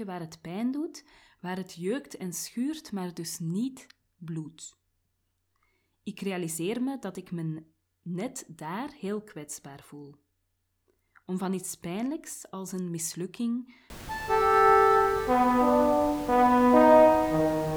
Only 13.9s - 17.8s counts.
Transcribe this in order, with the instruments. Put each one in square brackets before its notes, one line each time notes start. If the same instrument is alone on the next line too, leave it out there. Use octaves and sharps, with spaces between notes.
[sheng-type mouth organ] A5
G4 A4
[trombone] B3
D4
B3
D#4
D#3